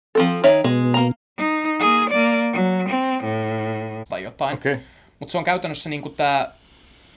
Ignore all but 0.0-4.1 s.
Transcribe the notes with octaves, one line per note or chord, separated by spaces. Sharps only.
F3 C4 A4
D#3 C#5 E5
B2 G#3
A#3 A#5
D#4
A#3 G#4
A#3 D5
F#3
C4
A2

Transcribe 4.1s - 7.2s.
tai jotain. Okay. Mutta se on käytännössä niinku tämä